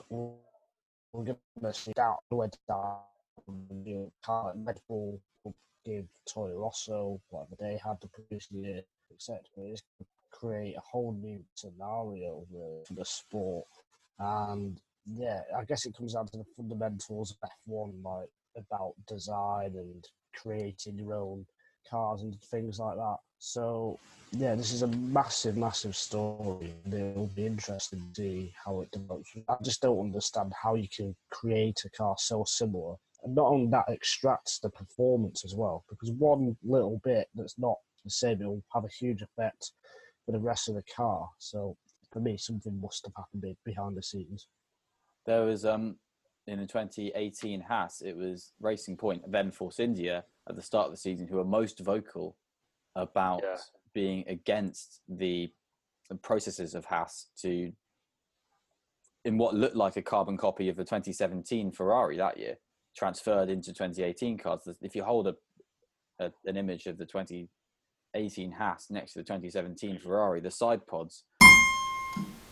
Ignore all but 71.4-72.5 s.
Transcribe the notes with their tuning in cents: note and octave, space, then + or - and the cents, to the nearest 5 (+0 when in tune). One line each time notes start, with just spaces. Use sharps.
C6 +25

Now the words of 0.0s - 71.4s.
we're going to see down where down the Red Bull give Toro Rosso whatever they had the previous year, etc. It's going to create a whole new scenario for the sport. And yeah, I guess it comes down to the fundamentals of F1, like about design and creating your own cars and things like that. So yeah, this is a massive, massive story. It'll be interesting to see how it develops. I just don't understand how you can create a car so similar not only that extracts the performance as well because one little bit that's not the same will have a huge effect for the rest of the car. So for me something must have happened behind the scenes. There was um in the 2018 Haas it was Racing Point then Force India at the start of the season who were most vocal about Yeah. being against the, the processes of Haas to in what looked like a carbon copy of the 2017 Ferrari that year, transferred into 2018 cars. If you hold a, a an image of the 2018 Haas next to the 2017 mm. Ferrari, the side pods